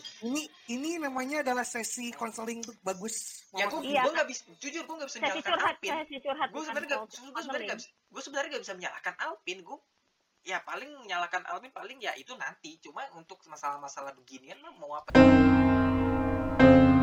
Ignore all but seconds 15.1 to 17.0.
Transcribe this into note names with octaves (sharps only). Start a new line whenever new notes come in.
F#2 D#3 C4 C5
F2 C#3 C4 C5